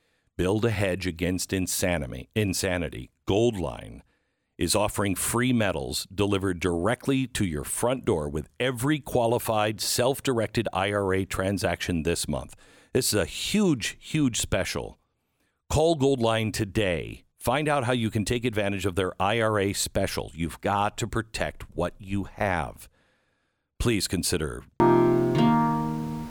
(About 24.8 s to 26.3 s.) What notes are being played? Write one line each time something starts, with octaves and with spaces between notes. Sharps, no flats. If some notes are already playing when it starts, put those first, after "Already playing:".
Already playing: C3 F3 A#3 D#4
D#3 A#3